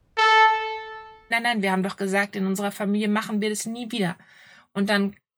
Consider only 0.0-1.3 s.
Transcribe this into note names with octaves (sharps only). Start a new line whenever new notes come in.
A4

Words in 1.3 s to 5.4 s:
nein, nein, wir haben doch gesagt, in unserer Familie machen wir das nie wieder. Und dann